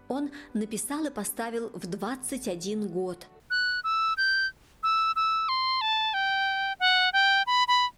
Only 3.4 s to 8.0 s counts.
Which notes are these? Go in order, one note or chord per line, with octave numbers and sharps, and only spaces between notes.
F#6
E6
G6
E6
E6
C6
A5
G5
F#5
G5
B5
B5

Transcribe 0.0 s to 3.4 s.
он написал и поставил в 21 год,